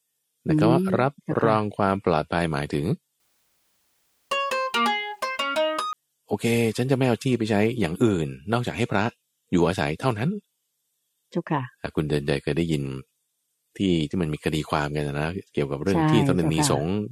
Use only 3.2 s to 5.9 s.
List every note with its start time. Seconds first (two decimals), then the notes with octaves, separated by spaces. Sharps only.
4.31 C#5
4.51 C5
4.74 A#3
4.86 G#4
5.22 C5
5.39 C#4
5.56 D#4
5.79 D#6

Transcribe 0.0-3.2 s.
นะครับว่าอืมรับเจ้าค่ะรองความปลอดภัยหมายถึง